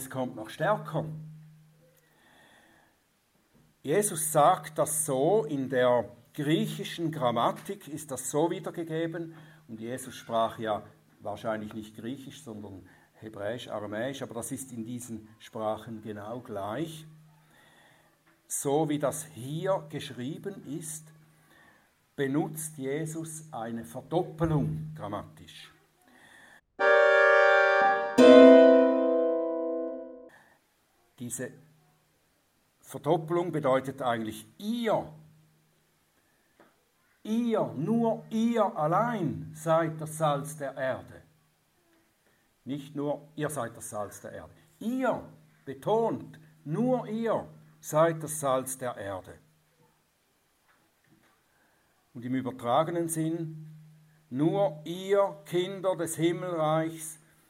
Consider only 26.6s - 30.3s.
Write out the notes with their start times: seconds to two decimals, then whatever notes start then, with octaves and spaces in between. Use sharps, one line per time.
26.80 G4 A#4 C#5 D5 G5
28.18 C4 E4 B4 D#5